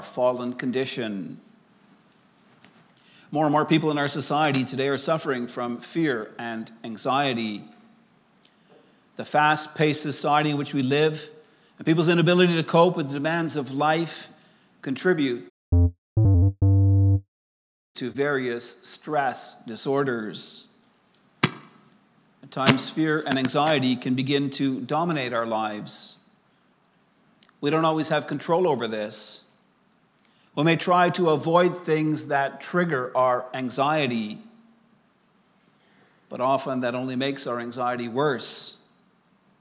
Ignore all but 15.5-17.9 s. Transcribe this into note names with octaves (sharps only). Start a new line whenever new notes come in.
F2
A2
G2
F2
G2
G2